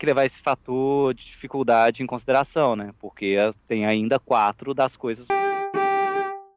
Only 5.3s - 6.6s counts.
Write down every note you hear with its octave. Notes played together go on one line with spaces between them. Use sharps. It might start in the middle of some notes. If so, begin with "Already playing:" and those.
Already playing: G4
G4